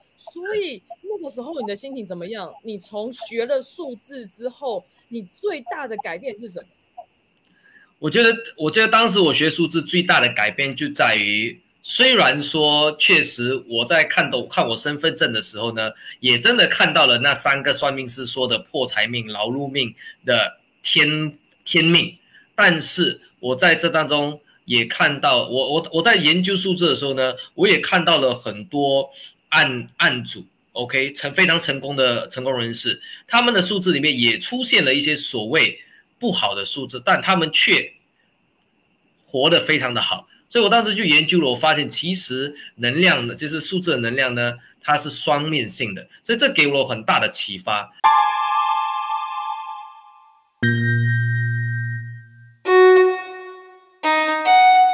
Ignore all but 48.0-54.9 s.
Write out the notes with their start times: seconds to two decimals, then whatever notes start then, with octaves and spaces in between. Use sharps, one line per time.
48.04 G#5 A5 C6 D6
50.63 A#2 G6 A#6
52.66 F#4
54.03 D#4
54.45 F#5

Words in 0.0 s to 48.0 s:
所以那个时候你的心情怎么样？你从学了数字之后，你最大的改变是什么？我觉得，我觉得当时我学数字最大的改变就在于。虽然说，确实我在看懂看我身份证的时候呢，也真的看到了那三个算命师说的破财命、劳碌命的天天命，但是我在这当中也看到，我我我在研究数字的时候呢，我也看到了很多 案案主，OK 成非常成功的成功人士，他们的数字里面也出现了一些所谓 不好的数字，但他们却活得非常的好。所以我当时就研究了，我发现其实能量的，就是数字的能量呢，它是双面性的，所以这给我很大的启发。